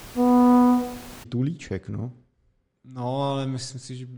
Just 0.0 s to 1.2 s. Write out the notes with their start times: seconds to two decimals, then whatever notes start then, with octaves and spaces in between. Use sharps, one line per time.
0.17 B3